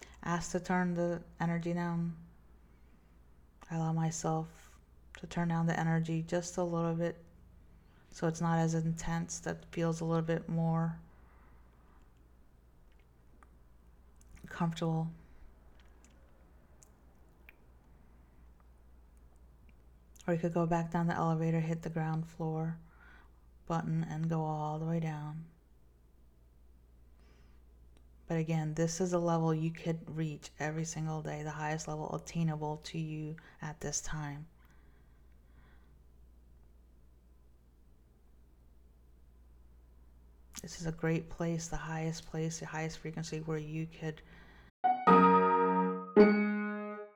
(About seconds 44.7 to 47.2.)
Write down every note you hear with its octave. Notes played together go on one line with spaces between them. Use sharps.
F#5
F#2 A#4 D#6
G#3 C#7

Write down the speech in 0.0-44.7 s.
ask to turn the energy down. I allow myself to turn down the energy just a little bit so it's not as intense, that feels a little bit more comfortable. Or you could go back down the elevator, hit the ground floor button, and go all the way down. But again, this is a level you could reach every single day, the highest level attainable to you at this time. This is a great place, the highest place, the highest frequency where you could